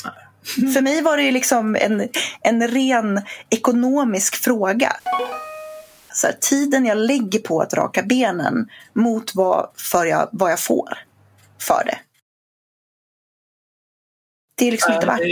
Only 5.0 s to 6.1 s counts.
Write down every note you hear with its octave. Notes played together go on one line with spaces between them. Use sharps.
F#5
C#6
B4
G5
D#5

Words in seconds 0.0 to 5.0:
För mig var det ju liksom en, en ren ekonomisk fråga.